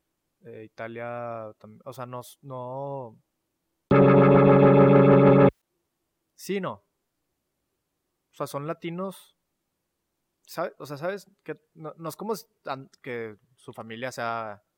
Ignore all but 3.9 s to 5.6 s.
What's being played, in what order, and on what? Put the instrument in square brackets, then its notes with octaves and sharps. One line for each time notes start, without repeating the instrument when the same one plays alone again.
[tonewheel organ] C#3 F#3 G3 C#4 G#4 A4